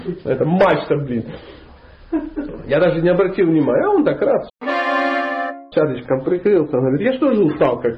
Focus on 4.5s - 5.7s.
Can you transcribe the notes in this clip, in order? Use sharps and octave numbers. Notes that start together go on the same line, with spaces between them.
C4 C#4 F4 D5 F5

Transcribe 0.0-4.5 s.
Это мачта, блин. Я даже не обратил внимания, а он так раз